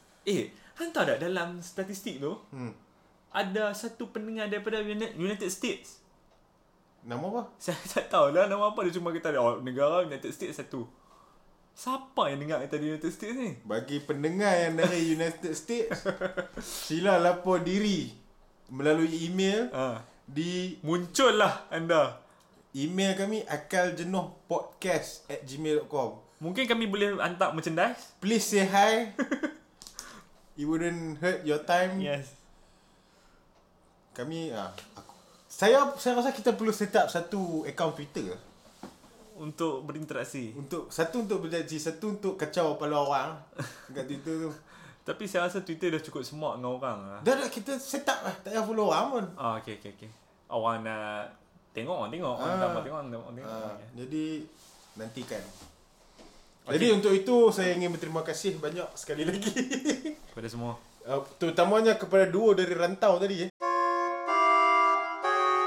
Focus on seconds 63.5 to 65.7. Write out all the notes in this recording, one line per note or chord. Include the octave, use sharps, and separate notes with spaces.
F4 C#5
E4 G4 F5
F#4 G#4 C#5 G5